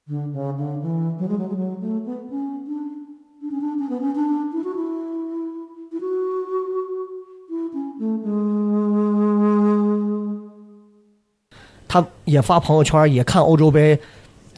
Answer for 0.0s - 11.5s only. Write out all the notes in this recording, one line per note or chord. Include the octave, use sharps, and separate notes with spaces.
D3
C#3
D3
E3
F#3
G#3
F#3
G#3
F#3
A3
B3
C#4
D4
D4
C#4
D4
C#4
B3
C#4
D4
E4
F#4
E4
E4
F#4
E4
C#4
A3
G#3